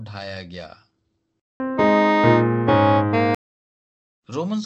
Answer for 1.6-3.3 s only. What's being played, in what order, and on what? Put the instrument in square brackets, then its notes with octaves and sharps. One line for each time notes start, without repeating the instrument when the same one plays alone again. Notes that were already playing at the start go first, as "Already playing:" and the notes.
Already playing: [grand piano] C4
[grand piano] G#3 [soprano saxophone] D#4
[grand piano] A#2
[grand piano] G#2 [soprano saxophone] C#4
[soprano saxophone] A#3